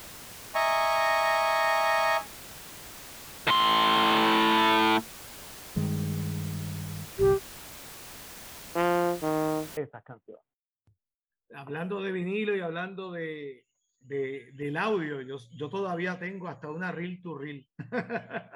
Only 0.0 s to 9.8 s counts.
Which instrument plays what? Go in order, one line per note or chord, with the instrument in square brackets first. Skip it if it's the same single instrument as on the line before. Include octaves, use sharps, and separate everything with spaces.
[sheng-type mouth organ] D#5 E5 G#5 A#5 C#6
[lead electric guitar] A2 C6
[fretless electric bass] G2 D#3 G#3
[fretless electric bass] G1 C2 [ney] G4
[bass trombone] F3
D#3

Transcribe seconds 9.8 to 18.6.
de esas canciones. Hablando de vinilo y hablando de, de del audio, yo, yo, todavía tengo hasta una reel to reel.